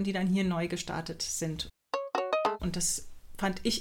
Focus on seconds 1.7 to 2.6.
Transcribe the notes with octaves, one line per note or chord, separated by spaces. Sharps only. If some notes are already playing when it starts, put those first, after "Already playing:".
C#5
F#4 C#5
D#5
G#3 A3